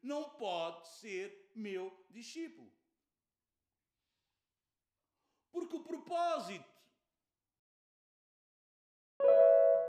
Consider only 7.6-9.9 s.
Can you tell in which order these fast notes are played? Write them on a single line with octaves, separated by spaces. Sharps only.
C#5 B4 E5